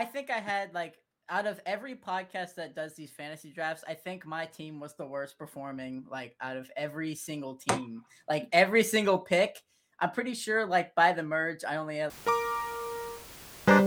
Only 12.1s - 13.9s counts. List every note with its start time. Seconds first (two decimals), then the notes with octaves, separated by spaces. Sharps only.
12.26 A#4 A#5 D6
13.68 G3 G#3 D4 B4 C5 A#5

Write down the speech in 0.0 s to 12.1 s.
think I had like out of every podcast that does these fantasy drafts, I think my team was the worst performing. Like out of every single team, like every single pick. I'm pretty sure like by the merge, I only had